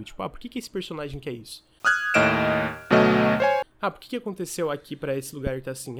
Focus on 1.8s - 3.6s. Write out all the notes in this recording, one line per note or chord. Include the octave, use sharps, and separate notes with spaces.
D#6 F6 F#6 G#6
D#2 A2 D#5 F6 D7 E7
D2 B2 F#3 A3 D#5 F6
C5 C#5 G#5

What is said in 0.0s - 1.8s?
Tipo, ah, por que, que esse personagem quer isso?